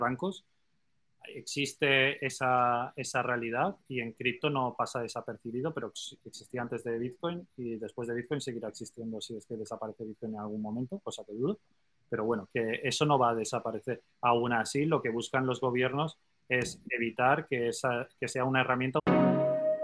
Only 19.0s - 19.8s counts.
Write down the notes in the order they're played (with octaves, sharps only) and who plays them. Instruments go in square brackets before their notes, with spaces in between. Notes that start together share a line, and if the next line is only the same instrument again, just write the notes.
[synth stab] C#3 F#3 B3 D#4 [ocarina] D#5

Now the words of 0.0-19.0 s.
bancos, existe esa, esa, realidad y en cripto no pasa desapercibido, pero existía antes de Bitcoin y después de Bitcoin seguirá existiendo si es que desaparece Bitcoin en algún momento, cosa que dudo. Pero bueno, que eso no va a desaparecer. Aún así, lo que buscan los gobiernos es evitar que, esa, que sea una herramienta